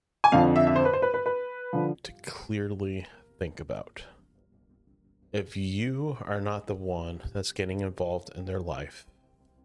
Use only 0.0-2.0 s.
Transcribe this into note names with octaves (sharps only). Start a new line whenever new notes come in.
G#5
F2 D3 F3 F5
E5
E5
C5
B4
C5
B4
B4
B4
D3 F3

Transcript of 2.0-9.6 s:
to clearly think about. If you are not the one that's getting involved in their life,